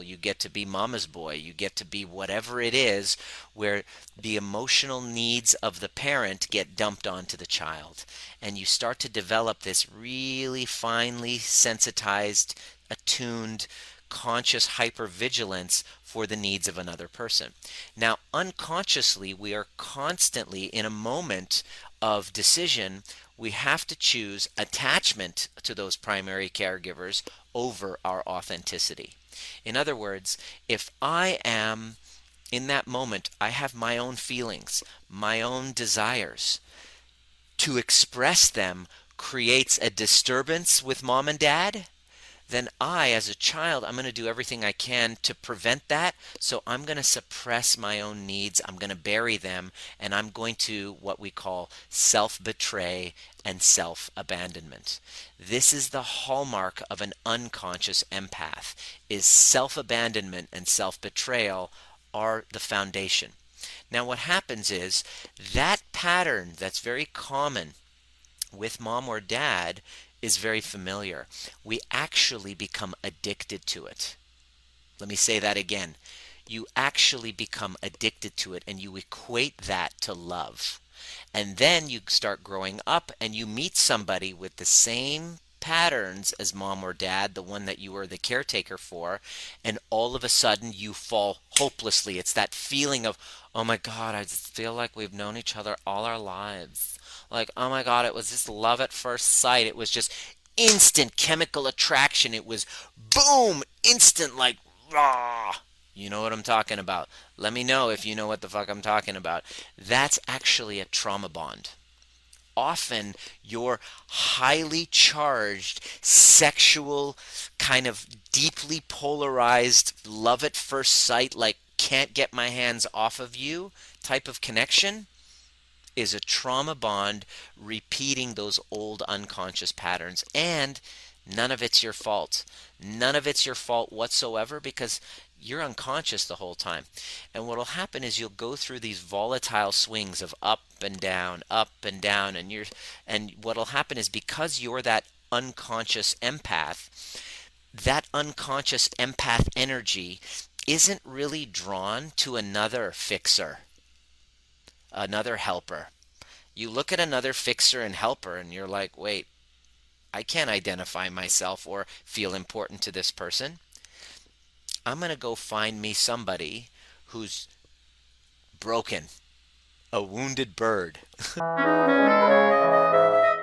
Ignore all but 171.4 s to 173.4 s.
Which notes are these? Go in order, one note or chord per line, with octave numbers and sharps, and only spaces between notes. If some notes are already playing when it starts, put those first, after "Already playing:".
Already playing: E3
C#4
E2 D#4
C#4
G#3
A4
B4
C#3 C#5
D#5
E3
D#5
G#2 E5
E5
D#5